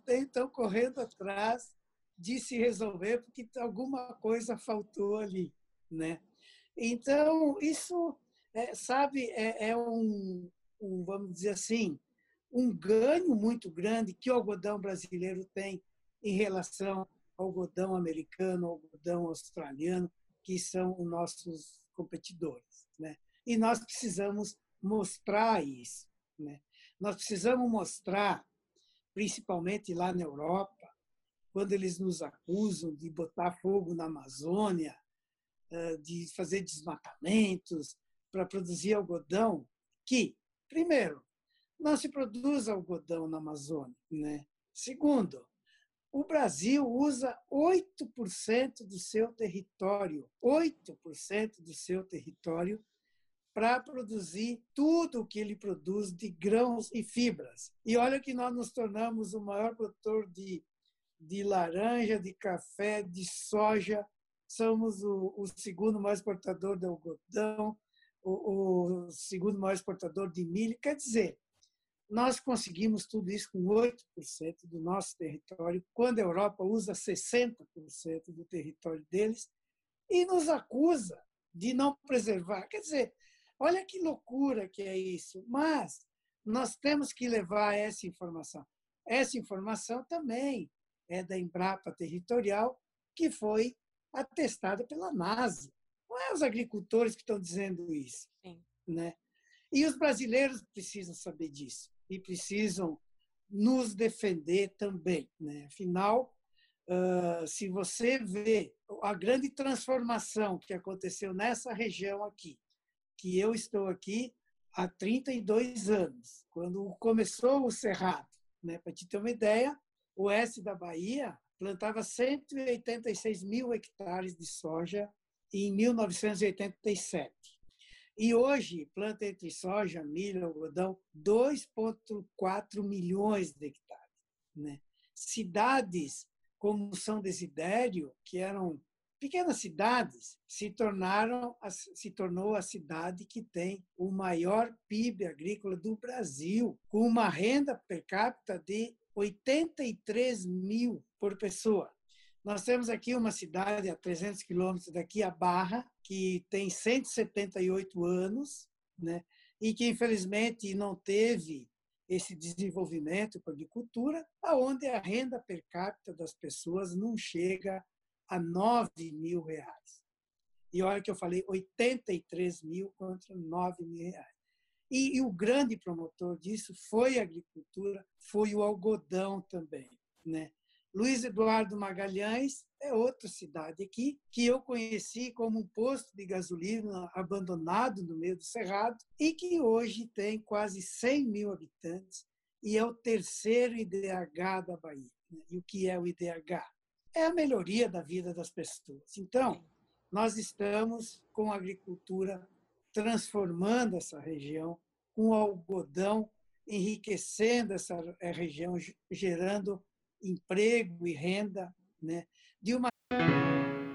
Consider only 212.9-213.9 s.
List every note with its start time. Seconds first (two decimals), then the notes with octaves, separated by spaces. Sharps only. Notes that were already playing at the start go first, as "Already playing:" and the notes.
213.11 B3
213.19 E3
213.28 C#3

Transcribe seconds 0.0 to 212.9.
têm estão correndo atrás de se resolver porque alguma coisa faltou ali. Né? Então, isso, é, sabe, é, é um, um, vamos dizer assim, um ganho muito grande que o algodão brasileiro tem em relação algodão americano, algodão australiano, que são os nossos competidores. Né? E nós precisamos mostrar isso. Né? Nós precisamos mostrar, principalmente lá na Europa, quando eles nos acusam de botar fogo na Amazônia, de fazer desmatamentos para produzir algodão, que, primeiro, não se produz algodão na Amazônia. Né? Segundo, o Brasil usa 8% do seu território, 8% do seu território para produzir tudo o que ele produz de grãos e fibras. E olha que nós nos tornamos o maior produtor de, de laranja, de café, de soja, somos o, o segundo maior exportador de algodão, o, o segundo maior exportador de milho. Quer dizer, nós conseguimos tudo isso com 8% do nosso território, quando a Europa usa 60% do território deles e nos acusa de não preservar. Quer dizer, olha que loucura que é isso. Mas nós temos que levar essa informação. Essa informação também é da Embrapa Territorial, que foi atestada pela NASA. Não é os agricultores que estão dizendo isso. Sim. Né? E os brasileiros precisam saber disso e precisam nos defender também. Né? Afinal, se você vê a grande transformação que aconteceu nessa região aqui, que eu estou aqui há 32 anos, quando começou o Cerrado. Né? Para te ter uma ideia, o oeste da Bahia plantava 186 mil hectares de soja em 1987. E hoje, planta entre soja, milho, algodão, 2,4 milhões de hectares. Né? Cidades como São Desidério, que eram pequenas cidades, se tornaram se tornou a cidade que tem o maior PIB agrícola do Brasil, com uma renda per capita de 83 mil por pessoa. Nós temos aqui uma cidade a 300 quilômetros daqui, a Barra, que tem 178 anos, né? e que infelizmente não teve esse desenvolvimento com a agricultura, aonde a renda per capita das pessoas não chega a 9 mil reais. E olha que eu falei 83 mil contra 9 mil reais. E, e, o grande promotor disso foi a agricultura, foi o algodão também. Né? Luiz Eduardo Magalhães é outra cidade aqui, que eu conheci como um posto de gasolina abandonado no meio do Cerrado e que hoje tem quase 100 mil habitantes e é o terceiro IDH da Bahia. Né? E o que é o IDH? É a melhoria da vida das pessoas. Então, nós estamos com a agricultura transformando essa região, com o algodão enriquecendo essa região, gerando emprego e renda né, de uma